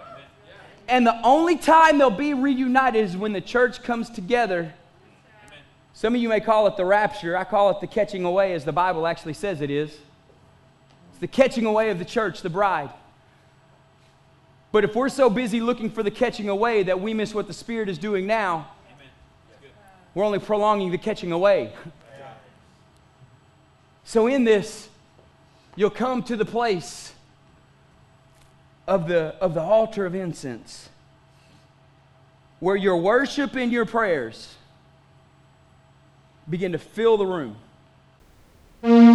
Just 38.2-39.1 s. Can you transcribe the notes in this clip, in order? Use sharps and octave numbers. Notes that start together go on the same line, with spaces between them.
A#3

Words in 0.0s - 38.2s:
And the only time they'll be reunited is when the church comes together. Some of you may call it the rapture. I call it the catching away, as the Bible actually says it is the catching away of the church, the bride. But if we're so busy looking for the catching away that we miss what the Spirit is doing now, we're only prolonging the catching away. So, in this, you'll come to the place of the, of the altar of incense where your worship and your prayers begin to fill the room.